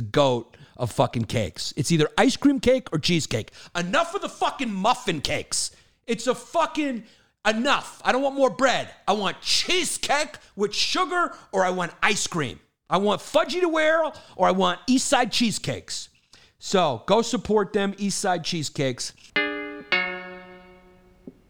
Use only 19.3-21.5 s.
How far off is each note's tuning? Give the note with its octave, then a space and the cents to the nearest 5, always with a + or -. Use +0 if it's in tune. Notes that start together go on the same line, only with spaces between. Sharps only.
D4 +0 G#4 -10
F#3 -20 F#4 -45 C#5 +0